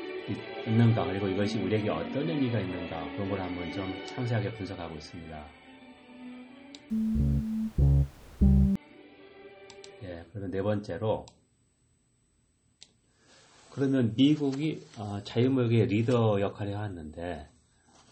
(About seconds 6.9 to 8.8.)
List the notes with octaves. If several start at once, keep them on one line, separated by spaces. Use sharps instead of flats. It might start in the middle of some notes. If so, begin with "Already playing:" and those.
Already playing: A3
C#2 C#3
C#2 C#3
C#2 C#3 G3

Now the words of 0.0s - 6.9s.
있는가 그리고 이것이 우리에게 어떤 의미가 있는가 그런 걸 한번 좀 상세하게 분석하고 있습니다.